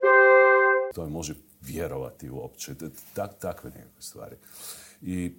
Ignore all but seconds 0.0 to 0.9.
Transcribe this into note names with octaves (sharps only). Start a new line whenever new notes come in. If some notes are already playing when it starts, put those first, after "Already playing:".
G4 C5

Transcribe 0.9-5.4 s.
tome može vjerovati uopće, tak, takve nekakve stvari. I